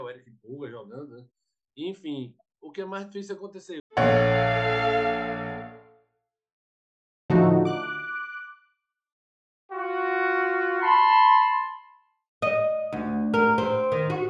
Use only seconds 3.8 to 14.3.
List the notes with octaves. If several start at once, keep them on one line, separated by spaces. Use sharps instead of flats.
A#1 A4 C#5 F5 F#5
A2 D3 F3 A3 D#4 F#4
D6 F#6
F4 F#4
A5 B5 C6
D#5
D2
A#4
C4
D#3
F#4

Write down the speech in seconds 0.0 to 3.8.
o Eric Pulga jogando, né? Enfim, o que é mais difícil acontecer?